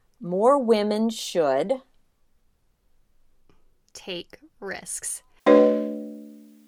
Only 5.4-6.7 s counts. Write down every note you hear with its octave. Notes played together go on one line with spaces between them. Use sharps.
A3 D4 F#4 B4 C#5 D#5